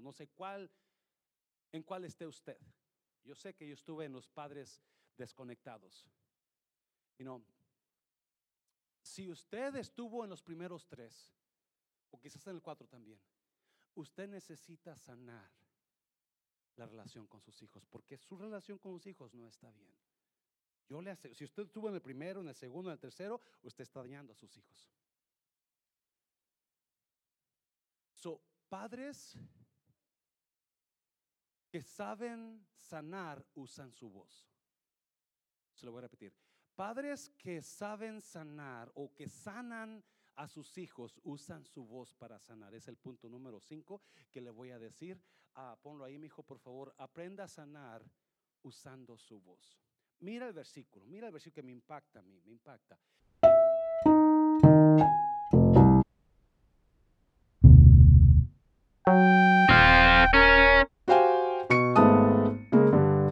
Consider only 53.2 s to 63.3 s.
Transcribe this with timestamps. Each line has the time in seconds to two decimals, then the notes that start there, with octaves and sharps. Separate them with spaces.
53.43 E5
54.06 D#4
54.63 D#3
55.01 G#5
55.53 F1
55.76 C2
57.64 F1 D2 B2
59.07 F#3 G5
59.69 D#1 C4 F4
60.34 C#4 A#4
61.08 F#4 G4 C5 F5 G5 G#5
61.70 B2 C#6 C#7
61.96 G#1 G#3 A3 B3 A5 D#6
62.72 C#3 G#3 A#3
62.93 G2 D3